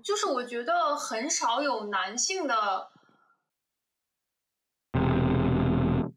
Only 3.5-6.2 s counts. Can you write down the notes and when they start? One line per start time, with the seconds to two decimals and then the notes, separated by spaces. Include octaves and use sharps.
4.95 E1 C3